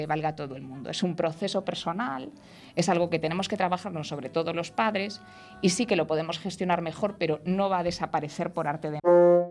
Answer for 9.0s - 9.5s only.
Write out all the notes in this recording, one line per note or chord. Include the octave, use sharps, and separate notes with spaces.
F3